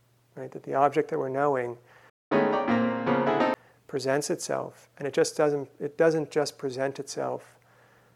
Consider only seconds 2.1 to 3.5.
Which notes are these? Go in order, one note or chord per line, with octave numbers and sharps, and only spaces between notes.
D#3 G#3 A3 B3 C#4 D#4
C#5 D5 G5 A#5
A#2 A#3 C4 A#5
C#3 F3 A#3 B3
D3 E4 G#4
C4 D#4 A4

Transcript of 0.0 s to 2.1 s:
Right? That the object that we're knowing